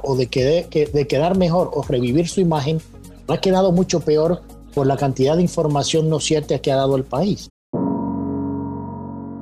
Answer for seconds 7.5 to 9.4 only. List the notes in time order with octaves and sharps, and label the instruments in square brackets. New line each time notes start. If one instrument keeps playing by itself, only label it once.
[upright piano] F#1 F#2 C#3 G#3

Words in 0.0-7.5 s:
o de, quedar mejor o revivir su imagen, ha quedado mucho peor por la cantidad de información no cierta que ha dado el país?